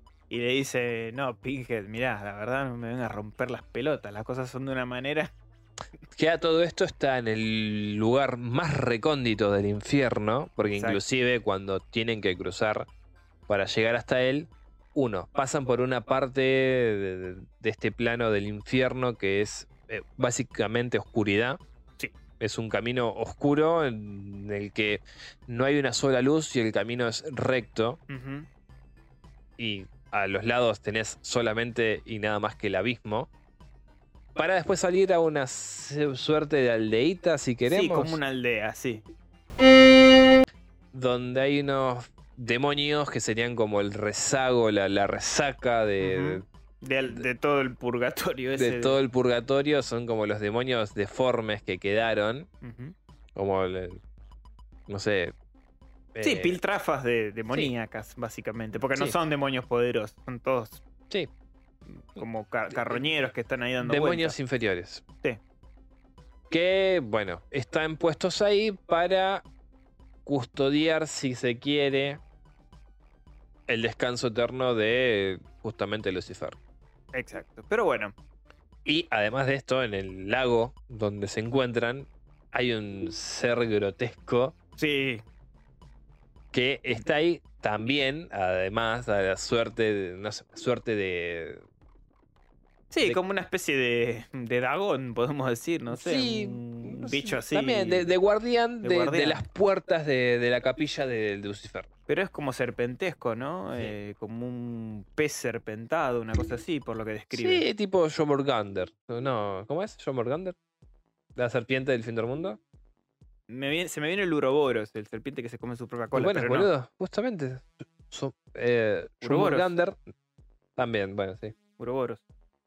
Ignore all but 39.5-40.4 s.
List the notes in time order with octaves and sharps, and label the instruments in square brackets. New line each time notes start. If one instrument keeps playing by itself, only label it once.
[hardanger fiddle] C4